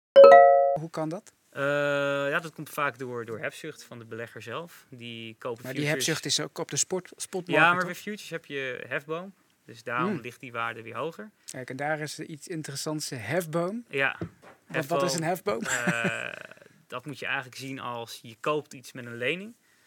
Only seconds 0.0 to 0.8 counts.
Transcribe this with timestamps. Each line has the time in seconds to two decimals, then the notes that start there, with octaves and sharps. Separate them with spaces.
0.16 C#5
0.24 A#4
0.32 F5